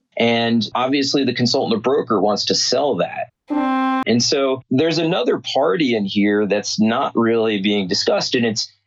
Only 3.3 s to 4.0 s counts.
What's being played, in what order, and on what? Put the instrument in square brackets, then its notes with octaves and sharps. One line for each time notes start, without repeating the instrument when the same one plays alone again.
[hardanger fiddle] C4 [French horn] D4